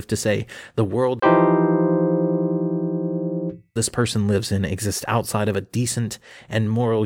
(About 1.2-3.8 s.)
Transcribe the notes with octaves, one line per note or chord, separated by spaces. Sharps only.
E3 F3 D#4 E4 G4 C5